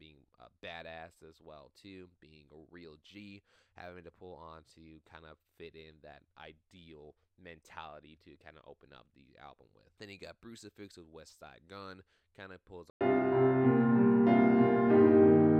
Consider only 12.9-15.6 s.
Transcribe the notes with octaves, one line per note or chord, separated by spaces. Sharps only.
C2 F4
C3
A#2
G3
C2 F4
A#2
G2 D#4 G4
D#3